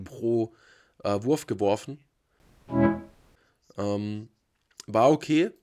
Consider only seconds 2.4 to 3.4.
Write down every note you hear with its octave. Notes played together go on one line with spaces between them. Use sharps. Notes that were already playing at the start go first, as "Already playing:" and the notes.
E2 B2 G#3 C#4 E4